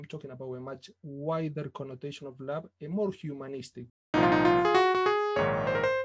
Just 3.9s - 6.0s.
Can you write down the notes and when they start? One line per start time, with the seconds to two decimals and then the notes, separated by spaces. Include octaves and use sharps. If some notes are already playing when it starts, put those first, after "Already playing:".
4.14 C2 A#2 F3 D#4
4.23 F4
4.32 D#4
4.45 F4
4.65 G#4
4.75 F#4
4.95 F#4
5.06 G#4
5.36 A#1 G#2 D#3 C#5
5.67 C5
5.75 A#4
5.84 C5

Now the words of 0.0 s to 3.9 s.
talking about a much wider connotation of love, a more humanistic